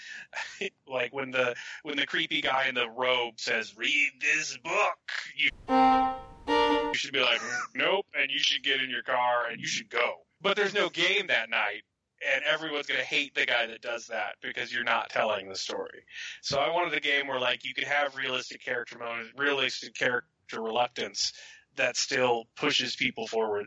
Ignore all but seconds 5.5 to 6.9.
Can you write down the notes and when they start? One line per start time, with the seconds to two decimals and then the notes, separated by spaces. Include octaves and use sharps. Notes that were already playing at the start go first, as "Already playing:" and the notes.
5.69 C4 A#4
6.48 D4 A#4